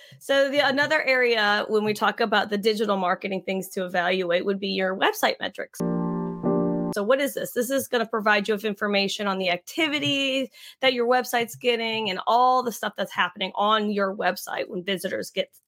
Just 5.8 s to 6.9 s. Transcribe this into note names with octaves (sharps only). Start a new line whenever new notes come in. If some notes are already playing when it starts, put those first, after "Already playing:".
Already playing: F3 A#3 D4 G4
F3 A#3 D4 G4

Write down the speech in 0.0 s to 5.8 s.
So the another area when we talk about the digital marketing things to evaluate would be your website metrics.